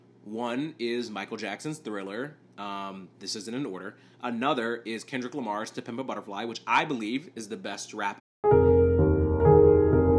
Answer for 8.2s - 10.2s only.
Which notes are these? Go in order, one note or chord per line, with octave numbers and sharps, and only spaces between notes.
G#4
F1 A#4
D#2
A#4
D#3 G#4
F1 A#4